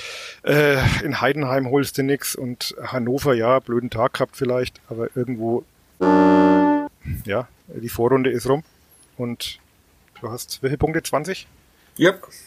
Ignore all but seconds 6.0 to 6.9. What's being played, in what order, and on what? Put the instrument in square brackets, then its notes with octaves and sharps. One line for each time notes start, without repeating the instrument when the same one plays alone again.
[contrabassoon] F#2 [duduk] D4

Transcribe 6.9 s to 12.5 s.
ja, die Vorrunde ist rum und du hast welche Punkte? 20? Yep.